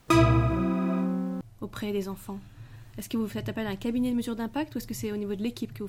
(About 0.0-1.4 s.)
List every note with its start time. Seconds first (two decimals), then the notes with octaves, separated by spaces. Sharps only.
0.10 C2 A#2 E4 D#6
0.56 F#3 C4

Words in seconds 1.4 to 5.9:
auprès des enfants Est-ce que vous faites appel à un cabinet de mesure d'impact ou est-ce que c'est au niveau de l'équipe que vous